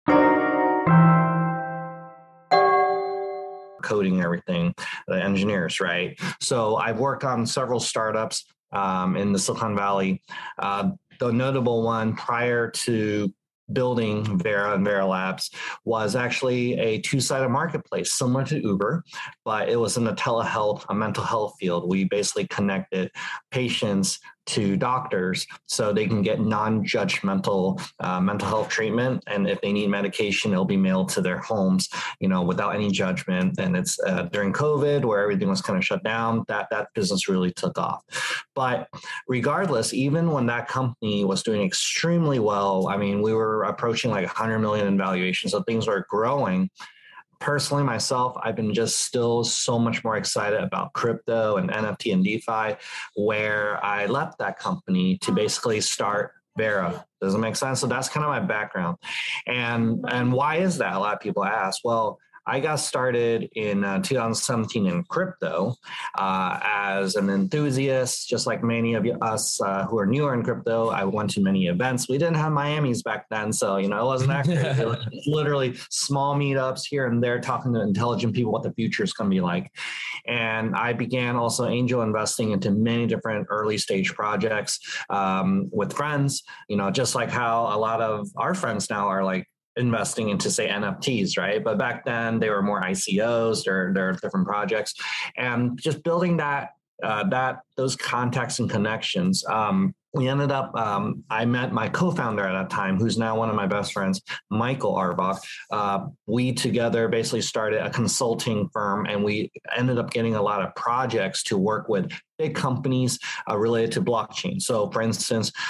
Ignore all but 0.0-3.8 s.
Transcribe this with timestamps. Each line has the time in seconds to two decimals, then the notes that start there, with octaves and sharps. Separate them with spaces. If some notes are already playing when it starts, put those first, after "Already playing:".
0.08 D4 D#4 F#4 A#4 C5 D5
0.87 E3 C5 E5 G5
2.51 G4 D5 F#5 G5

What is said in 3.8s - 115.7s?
coding everything, the engineers, right? So I've worked on several startups um, in the Silicon Valley. Uh, the notable one prior to building Vera and Vera Labs was actually a two-sided marketplace similar to Uber, but it was in the telehealth, a mental health field. We basically connected patients to doctors so they can get non-judgmental uh, mental health treatment. And if they need medication it'll be mailed to their homes you know without any judgment. And it's uh, during covid where everything was kind of shut down that that business really took off. But regardless even when that company was doing extremely well i mean we were approaching like 100 million in valuation so things were growing personally myself i've been just still so much more excited about crypto and nft and defi where i left that company to uh-huh. basically start vera. Does it make sense. So that's kind of my background. And and why is that? A lot of people ask. Well I got started in uh, 2017 in crypto uh, as an enthusiast, just like many of us uh, who are newer in crypto. I went to many events. We didn't have Miami's back then, so you know it wasn't active. was literally small meetups here and there, talking to intelligent people what the future is going to be like. And I began also angel investing into many different early stage projects um, with friends. You know, just like how a lot of our friends now are like investing into say NFTs, right? But back then they were more ICOs, there there are different projects, and just building that uh, that those contacts and connections. Um, we ended up um, i met my co-founder at that time who's now one of my best friends michael arbach uh, we together basically started a consulting firm and we ended up getting a lot of projects to work with big companies uh, related to blockchain so for instance